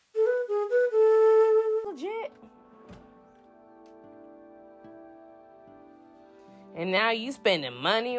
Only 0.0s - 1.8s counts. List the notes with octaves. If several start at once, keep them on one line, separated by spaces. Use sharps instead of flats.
A4
B4
G#4
B4
A4